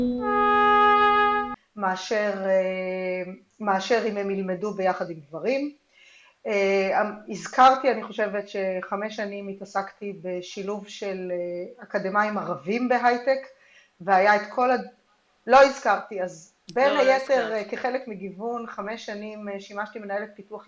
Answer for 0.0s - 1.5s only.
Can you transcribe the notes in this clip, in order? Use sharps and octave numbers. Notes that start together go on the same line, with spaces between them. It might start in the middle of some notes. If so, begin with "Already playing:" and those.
Already playing: B3
G#4